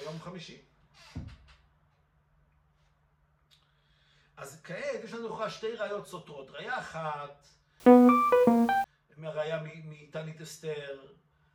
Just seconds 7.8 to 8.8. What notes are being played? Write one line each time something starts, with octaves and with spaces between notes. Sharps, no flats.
B3
D6
B4
A#3
G5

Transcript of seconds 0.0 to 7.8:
ליום חמישי. אז כעת יש לנו לכאורה שתי ראיות סותרות. ראיה אחת,